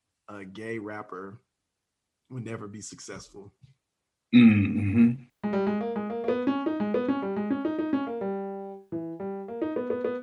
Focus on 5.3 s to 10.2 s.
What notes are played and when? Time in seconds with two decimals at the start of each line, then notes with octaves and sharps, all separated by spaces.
5.43 G#3
5.53 G3
5.67 G#3
5.81 A#3
5.96 G#3
6.10 A#3
6.24 A#3
6.28 B3
6.47 C#4
6.66 D#4
6.80 G#3
6.94 B3
7.08 C#4
7.22 G3
7.36 G#3
7.50 C#4
7.65 D#4
7.79 D#4
7.93 C#4
8.07 A#3
8.21 G3
8.92 E3
9.20 G3
9.48 A#3
9.62 D#4
9.76 B3
9.90 B3
10.05 B3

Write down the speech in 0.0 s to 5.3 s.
a gay rapper would never be successful. Mm-hmm.